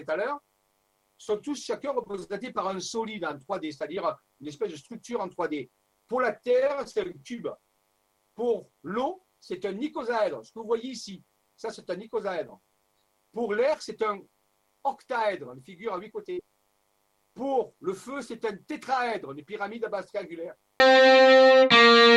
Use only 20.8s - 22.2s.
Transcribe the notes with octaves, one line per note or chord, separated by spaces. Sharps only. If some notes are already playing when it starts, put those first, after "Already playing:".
Already playing: C4
A#3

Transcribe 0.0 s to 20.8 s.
tout à l'heure, sont tous chacun représentés par un solide en 3D, c'est-à-dire une espèce de structure en 3D. Pour la Terre, c'est un cube. Pour l'eau, c'est un icosaèdre. Ce que vous voyez ici, ça c'est un icosaèdre. Pour l'air, c'est un octaèdre, une figure à huit côtés. Pour le feu, c'est un tétraèdre, une pyramide à base triangulaire.